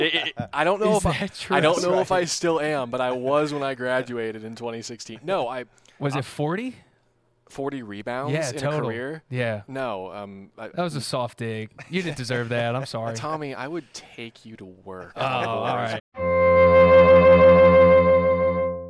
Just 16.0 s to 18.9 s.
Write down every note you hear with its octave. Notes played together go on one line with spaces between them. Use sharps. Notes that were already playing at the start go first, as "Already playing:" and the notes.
F2 C5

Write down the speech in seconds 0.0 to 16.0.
It- it- I don't know Is if I, true? I don't know if I still am, but I was when I graduated in 2016. No, I Was it 40? 40 rebounds Yeah, in total. a career. Yeah. No, um, I, That was a soft dig. You didn't deserve that. I'm sorry. Tommy, I would take you to work. Oh, on the all Warriors, right.